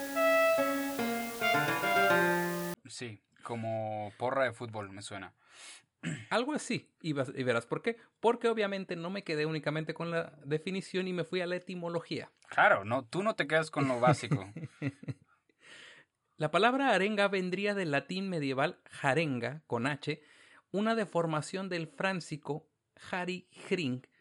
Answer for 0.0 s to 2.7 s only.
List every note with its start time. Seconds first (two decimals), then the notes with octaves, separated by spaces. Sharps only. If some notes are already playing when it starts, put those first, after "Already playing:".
Already playing: C#4
0.16 E5
0.58 C#4
0.99 A#3
1.41 A3 F5
1.54 D3
1.68 E3
1.82 G3 F5
1.96 G3
2.10 F3